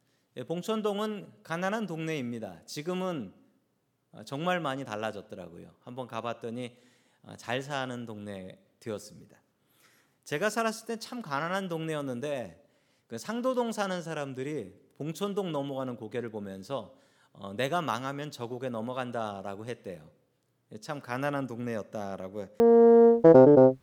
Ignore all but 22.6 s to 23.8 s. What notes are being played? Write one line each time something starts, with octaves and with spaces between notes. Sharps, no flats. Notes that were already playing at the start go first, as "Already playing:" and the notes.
Already playing: A#3
E3
C3
D3
C3